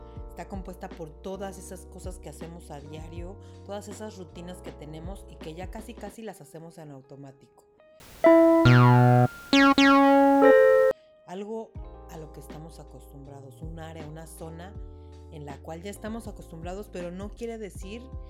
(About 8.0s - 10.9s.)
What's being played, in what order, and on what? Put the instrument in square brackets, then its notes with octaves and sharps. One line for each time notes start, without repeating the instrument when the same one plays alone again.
[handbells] E4 E5
[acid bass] B2 [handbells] F6
[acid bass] C#4
C#4
[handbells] A4 C5 A#6